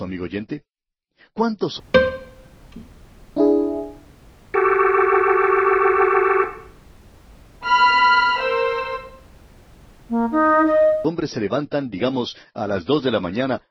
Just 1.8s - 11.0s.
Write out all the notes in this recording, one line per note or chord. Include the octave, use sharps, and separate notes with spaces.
C5
D4 E4 G#4
F#4 G4 A4
B5 F6
A#4 C5 E6
A#3
D#4
D#5